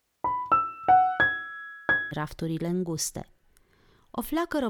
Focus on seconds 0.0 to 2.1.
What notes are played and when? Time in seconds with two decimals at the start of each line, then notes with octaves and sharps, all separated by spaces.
0.24 B5
0.52 E6
0.88 F#5
1.20 G#6
1.89 G#6